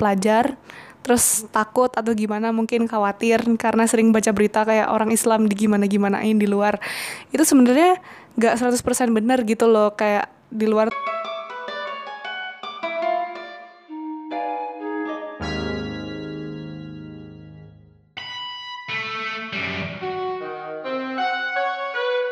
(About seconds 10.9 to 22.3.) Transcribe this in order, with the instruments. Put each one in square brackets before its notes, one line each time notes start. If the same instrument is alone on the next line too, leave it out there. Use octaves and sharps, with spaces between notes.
[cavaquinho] C#5
E5
D6
B4
D5
C#5
G#5
F#5
D6
E4
F4
D5
[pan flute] D#4
[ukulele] B4 D5 F5 [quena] G#5
[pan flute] D#4 [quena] G#4
[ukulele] D4 C#5 D#5 [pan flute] D6
[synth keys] G#1 D#2 G#2 F6 G#6 B6
[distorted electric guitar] B5
A3
F#2 G3
[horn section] F#4
D#3
C4
F#5
C#5
B4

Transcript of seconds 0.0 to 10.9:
pelajar terus takut atau gimana mungkin khawatir karena sering baca berita kayak orang Islam di gimana gimanain di luar. Itu sebenarnya nggak 100% benar gitu loh. Kayak di luar